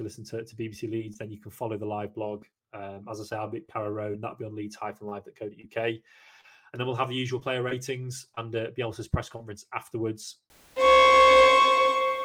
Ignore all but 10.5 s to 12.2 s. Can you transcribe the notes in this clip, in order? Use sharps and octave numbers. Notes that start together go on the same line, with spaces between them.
C5 C#6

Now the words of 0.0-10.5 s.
listen to, to BBC Leeds, then you can follow the live blog. Um, as I say, I'll be at Carrow Road, and that'll be on leeds-live.co.uk. And then we'll have the usual player ratings and uh, Bielsa's press conference afterwards.